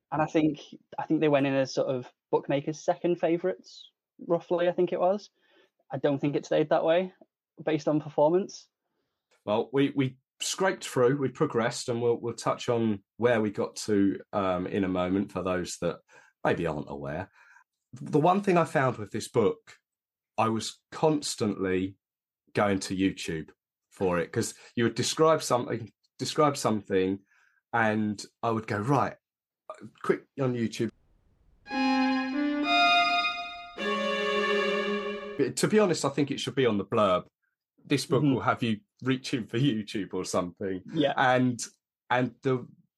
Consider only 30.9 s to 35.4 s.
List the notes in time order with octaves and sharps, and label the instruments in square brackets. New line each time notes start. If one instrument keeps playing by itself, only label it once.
[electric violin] C4 G#5
D4
F5 D#6
[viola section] F#3 G#3 C#5 D5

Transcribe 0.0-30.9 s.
And I think I think they went in as sort of bookmakers' second favourites roughly, I think it was. I don't think it stayed that way based on performance. Well, we, we scraped through, we progressed, and we'll, we'll touch on where we got to um, in a moment for those that maybe aren't aware. The one thing I found with this book, I was constantly going to YouTube for it because you would describe something, describe something, and I would go, right, quick on YouTube.